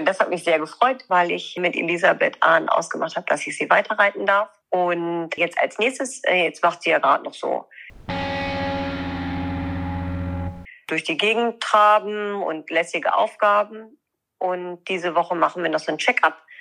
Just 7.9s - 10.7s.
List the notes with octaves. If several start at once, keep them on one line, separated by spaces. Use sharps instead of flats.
F2 C#4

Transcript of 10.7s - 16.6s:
durch die Gegend traben und lässige Aufgaben. Und diese Woche machen wir noch so ein Check-up